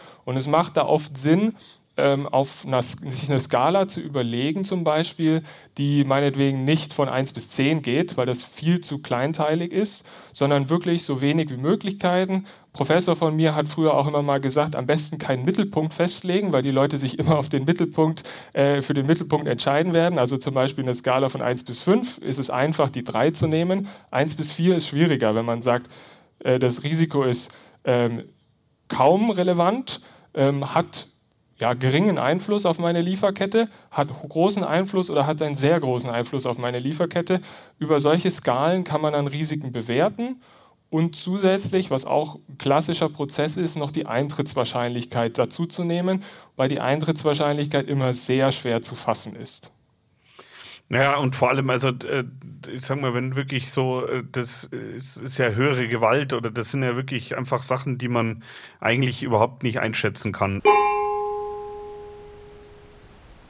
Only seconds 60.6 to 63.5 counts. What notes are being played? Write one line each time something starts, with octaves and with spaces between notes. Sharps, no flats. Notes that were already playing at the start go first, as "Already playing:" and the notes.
G#4 G#5 C6